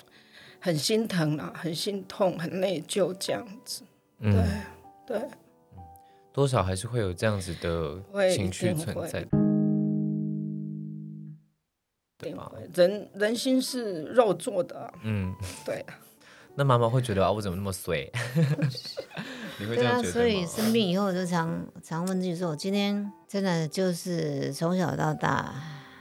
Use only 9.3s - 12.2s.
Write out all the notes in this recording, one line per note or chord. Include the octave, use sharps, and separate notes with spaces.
D#3 G#3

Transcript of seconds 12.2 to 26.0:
一定会人人心是肉做的啊、嗯，对啊，那妈妈会觉得啊，我怎么那么衰？你会这对啊，样觉得吗？所以生病以后，我就常常问自己说：我今天真的就是从小到大，